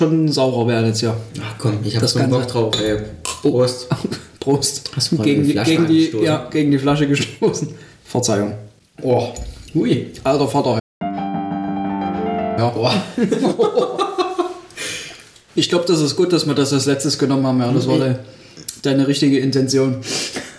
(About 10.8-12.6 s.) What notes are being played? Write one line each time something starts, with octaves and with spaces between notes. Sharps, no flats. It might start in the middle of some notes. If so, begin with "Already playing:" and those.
G2 F5
G2 G5
G2 G5
G2 G5
G5
G2
G5
G2 A5
F2 G5
G5
A3
F5
E5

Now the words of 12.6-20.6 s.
ja. Ich glaube, das ist gut, dass wir das als letztes genommen haben. Ja, das war de, deine richtige Intention.